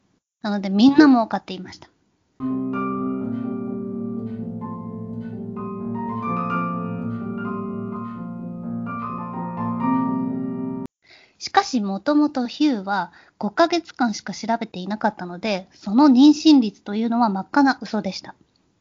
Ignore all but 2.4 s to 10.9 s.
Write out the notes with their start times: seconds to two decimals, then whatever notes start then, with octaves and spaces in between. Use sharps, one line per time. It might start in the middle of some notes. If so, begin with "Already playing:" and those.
Already playing: C3 C6 D#6
2.50 G3
2.73 G3 D6 F6
2.97 C3
3.21 A#2
3.44 G3
3.67 G3
3.91 A#2
4.14 A2
4.39 F3
4.61 F3 A5 C6
4.86 A2
5.09 A#2
5.32 G3
5.56 G3 C6 D#6
5.80 A#2
5.95 A#5
6.04 A2
6.09 C6
6.22 F3 D6
6.37 D#6
6.50 F3 D6 F6
6.74 A2
6.98 A#2
7.21 G3
7.38 F6
7.44 G3 C6 D#6
7.68 A#2
7.92 A#2 C6 D#6
8.16 F3
8.39 F3
8.63 A#2
8.86 A#2 D6 F6
9.02 C6 D#6
9.09 F3
9.18 A5 C6
9.33 F3 G5 A#5
9.57 A#2 A5 C6
9.80 C3 A#5 D6
10.05 G3
10.28 G3
10.51 C3